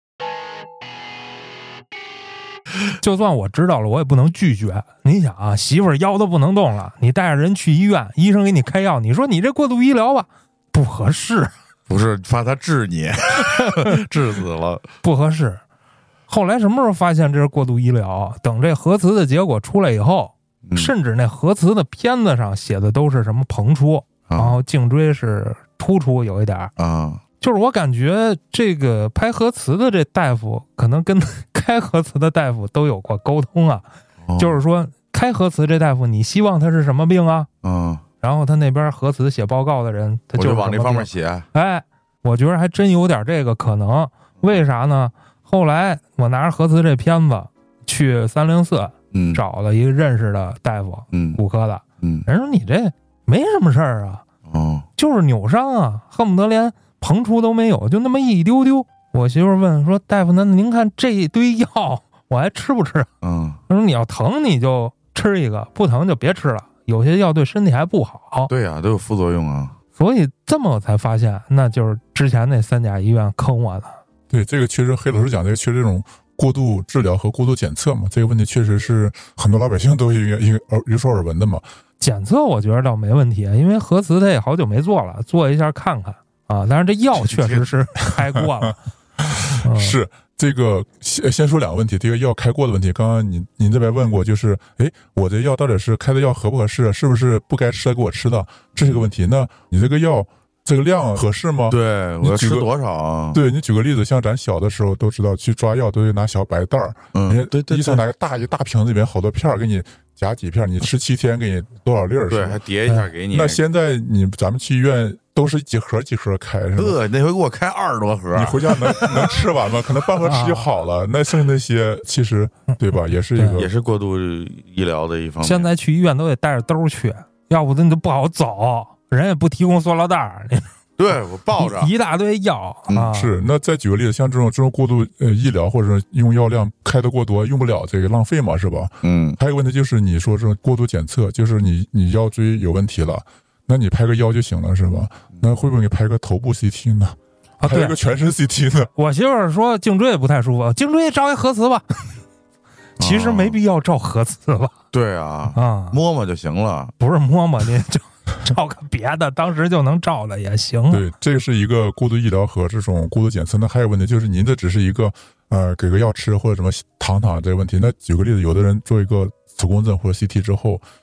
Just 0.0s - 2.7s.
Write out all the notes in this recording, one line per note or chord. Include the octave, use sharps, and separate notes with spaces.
D#3 G#3 B4 G#5 A5
B2 G#4
G4 G#4 C#7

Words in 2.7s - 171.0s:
就算我知道了，我也不能拒绝。你想啊，媳妇儿腰都不能动了，你带着人去医院，医生给你开药，你说你这过度医疗吧，不合适，不是，怕他治你，治死了。不合适。后来什么时候发现这是过度医疗？等这核磁的结果出来以后，嗯甚至那核磁的片子上写的都是什么膨出，然啊后颈椎是突出有一点儿。啊，就是我感觉这个拍核磁的这大夫，可能跟开核磁的大夫都有过沟通啊。哦就是说，开核磁这大夫，你希望他是什么病啊？嗯，然后他那边核磁写报告的人，他我就就是往这方面写。写。哎，我觉得还真有点这个可能。为啥呢？后来我拿着核磁这片子去三零四嗯，找了一个认识的大夫，嗯骨科的，嗯人说你这没什么事儿啊，哦，就是扭伤啊，恨不得连膨出都没有，就那么一丢丢。我媳妇问说：“大夫，那您看这一堆药，我还吃不吃？”嗯，他说：“你要疼你就吃一个，不疼就别吃了。有些药对身体还不好。对呀，都有副作用啊。所以这么我才发现，那就是之前那三甲医院坑我的。对这个确实，黑老师讲这个确实这种过度治疗和过度检测嘛，这个问题确实是很多老百姓都应该应该耳有所耳闻的嘛。检测我觉得倒没问题，因为核磁它也好久没做了，做一下看看啊。但是这药确实是 开过了。嗯、是这个先先说两个问题，这个药开过的问题，刚刚您您这边问过，就是哎，我这药到底是开的药合不合适，是不是不该吃的给我吃的，这是个问题。那你这个药这个量合适吗？对，我要吃多少啊？对你举个例子，像咱小的时候都知道，去抓药都得拿小白袋儿，嗯人，对对家医生，拿个大一大瓶子里面好多片儿给你夹几片儿，你吃七天给你多少粒儿？对，还叠一下给你。那现在你咱们去医院都是几盒几盒开，是吧？呵，那回给我开二十多盒你，回家能 能吃完吗？可能半盒吃就好了。那剩下那些，其实对吧，也是一个也是过度医疗的一方面。现在去医院都得带着兜儿去，要不你都不好走。人也不提供塑料袋儿，对我抱着，一大堆药嗯啊，是，那再举个例子，像这种这种过度呃医疗或者说用药量开的过多，用不了这个浪费嘛，是吧？嗯还有个问题就是你说这种过度检测，就是你你腰椎有问题了，那你拍个腰就行了，是吧？那会不会给你拍个头部 CT 呢？啊，对拍个，全身 CT 呢？我媳妇儿说颈椎也不太舒服，颈椎照一核磁吧。其实没必要照核磁吧？对啊，啊，摸摸就行了。不是摸摸，你照照个别的，当时就能照的也行。对，这个是一个过度医疗和这种过度检测。那还有问题就是您这只是一个呃给个药吃或者什么躺躺这个问题。那举个例子，有的人做一个磁共振或者 CT 之后，